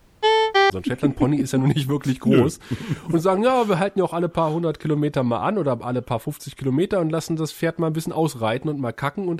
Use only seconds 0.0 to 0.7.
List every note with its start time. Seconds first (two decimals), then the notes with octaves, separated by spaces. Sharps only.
0.23 A4
0.55 G4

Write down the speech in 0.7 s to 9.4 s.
So ein Shetland Pony ist ja nun nicht wirklich groß. und sagen, ja, wir halten ja auch alle paar hundert Kilometer mal an oder alle paar 50 Kilometer und lassen das Pferd mal ein bisschen ausreiten und mal kacken und